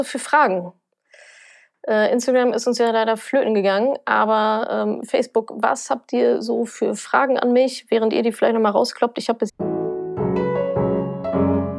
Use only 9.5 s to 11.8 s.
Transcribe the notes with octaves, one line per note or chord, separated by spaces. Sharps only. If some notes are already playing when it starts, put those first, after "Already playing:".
A1 A2 E3 A3 F#4
C#2 C#3 F#3 A4
B4
C#5
C#2 C#3 F#3
E5
F#2 C#3 G#3 D5